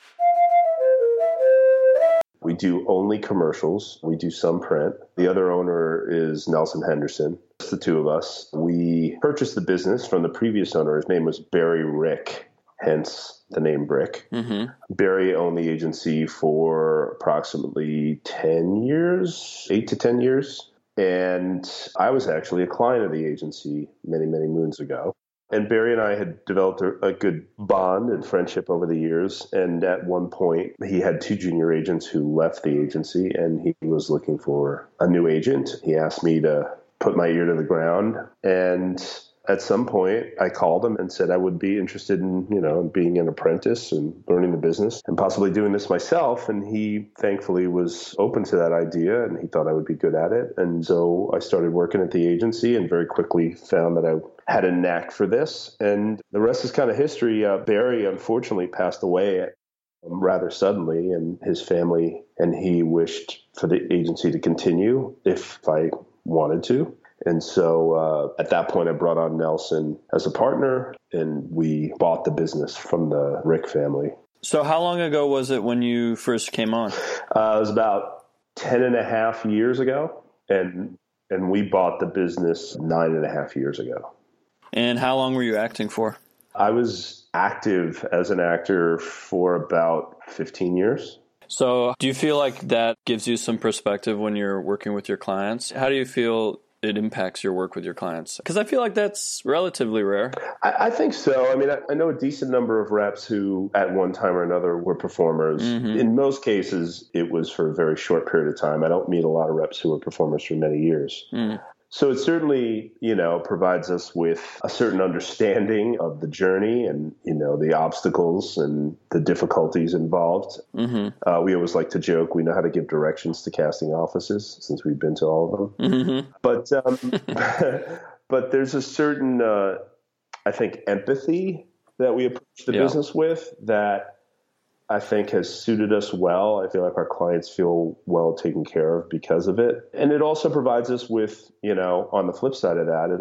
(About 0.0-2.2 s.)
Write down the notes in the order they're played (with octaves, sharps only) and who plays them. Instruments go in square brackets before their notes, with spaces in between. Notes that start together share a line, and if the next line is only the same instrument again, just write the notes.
[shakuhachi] F5
F5
F5
E5
C5
A#4
E5
C5
D5
E5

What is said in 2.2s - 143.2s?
We do only commercials. We do some print. The other owner is Nelson Henderson. It's the two of us. We purchased the business from the previous owner. His name was Barry Rick hence the name Brick. Mm-hmm. Barry owned the agency for approximately 10 years, eight to 10 years. And I was actually a client of the agency many, many moons ago. And Barry and I had developed a, a, good bond and friendship over the years. And at one point, he had two junior agents who left the agency and he was looking for a new agent. He asked me to put my ear to the ground. And at some point I called him and said I would be interested in, you know, being an apprentice and learning the business and possibly doing this myself. And he thankfully was open to that idea and he thought I would be good at it. And so I started working at the agency and very quickly found that I had a knack for this. And the rest is kind of history. Uh, Barry unfortunately passed away um, rather suddenly and his family and he wished for the agency to continue if I wanted to. And so uh, at that point, I brought on Nelson as a partner, and we bought the business from the Rick family. So, how long ago was it when you first came on? Uh, it was about 10 and a half years ago, and, and we bought the business nine and a half years ago. And how long were you acting for? I was active as an actor for about 15 years. So, do you feel like that gives you some perspective when you're working with your clients? How do you feel it impacts your work with your clients? Because I feel like that's relatively rare. I, I think so. I mean, I, I, know a decent number of reps who, at one time or another, were performers. Mm-hmm. In most cases, it was for a very short period of time. I don't meet a lot of reps who were performers for many years. Mm. So it certainly, you know, provides us with a certain understanding of the journey and, you know, the obstacles and the difficulties involved. Mm-hmm. Uh, we always like to joke we know how to give directions to casting offices since we've been to all of them. Mm-hmm. But, um, but there's a certain, uh, I think, empathy that we approach the yeah. business with that I think has suited us well. I feel like our clients feel well taken care of because of it. And it also provides us with, you know, on the flip side of that, it